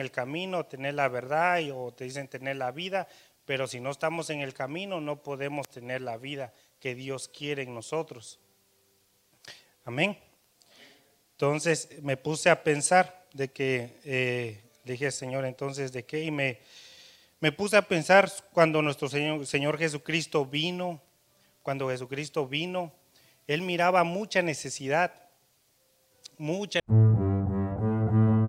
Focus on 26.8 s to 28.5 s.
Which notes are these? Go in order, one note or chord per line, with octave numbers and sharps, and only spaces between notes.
A2
G2
G2
A2
A2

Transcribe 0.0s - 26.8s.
el camino, tener la verdad o te dicen tener la vida, pero si no estamos en el camino no podemos tener la vida que Dios quiere en nosotros. Amén. Entonces me puse a pensar de que, eh, dije, Señor, entonces, ¿de qué? Y me, me puse a pensar cuando nuestro Señor, Señor Jesucristo vino, cuando Jesucristo vino, Él miraba mucha necesidad, mucha